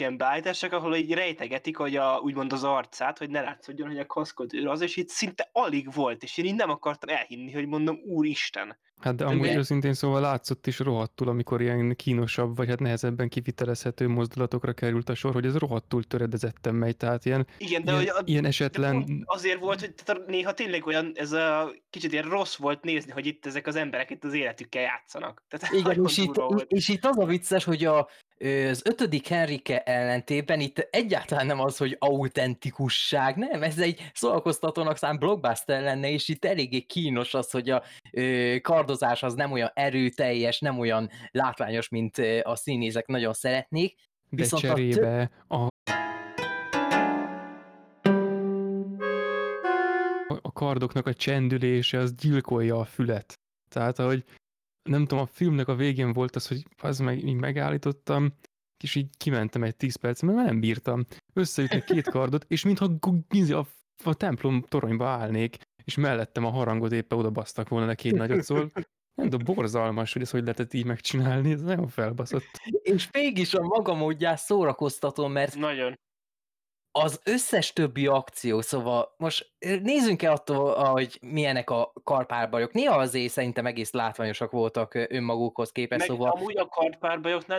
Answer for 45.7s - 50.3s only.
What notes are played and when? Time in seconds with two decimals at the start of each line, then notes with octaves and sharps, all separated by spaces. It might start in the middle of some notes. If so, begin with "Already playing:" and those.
45.87 E4 F4 G#4 D#5
46.38 B4 G5
46.73 C#4 D4 E4 B4 C#5
46.91 F#3 G#3 A3 D4 F4 G#4
48.06 G3
49.00 G#4 C5 C#5
49.64 F4 F#4